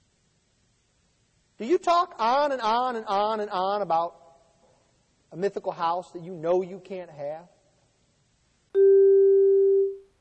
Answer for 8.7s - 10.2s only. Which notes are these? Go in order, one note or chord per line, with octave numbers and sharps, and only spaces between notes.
G4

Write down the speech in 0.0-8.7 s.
Do you talk on and on and on and on about a mythical house that you know you can't have?